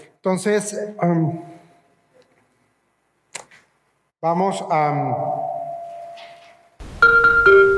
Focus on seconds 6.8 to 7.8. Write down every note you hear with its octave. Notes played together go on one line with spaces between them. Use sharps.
A#4 F6
F6
G4 F6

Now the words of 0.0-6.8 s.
Entonces, um, vamos a um,